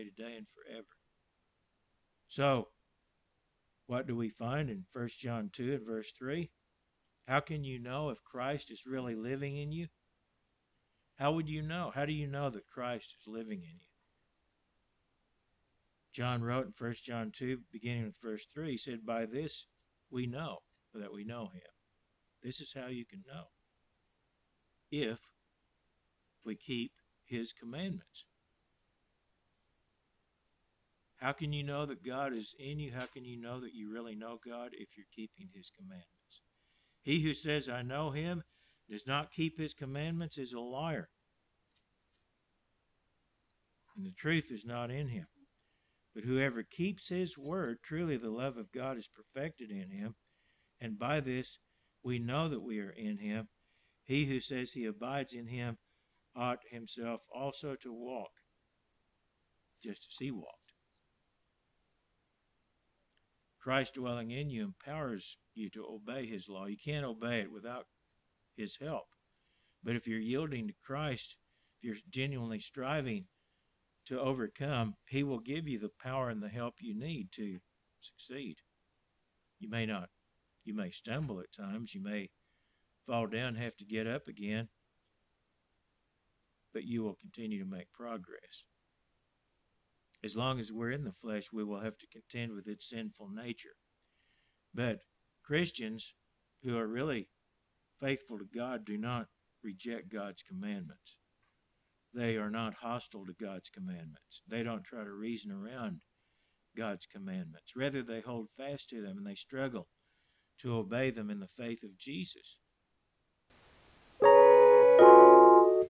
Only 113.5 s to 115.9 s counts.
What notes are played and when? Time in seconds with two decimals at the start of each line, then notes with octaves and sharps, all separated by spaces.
114.22 C#3 C#4 G#4 B4 C#5 A#5
114.99 F4 F#4 A4 D#5 G#5 C6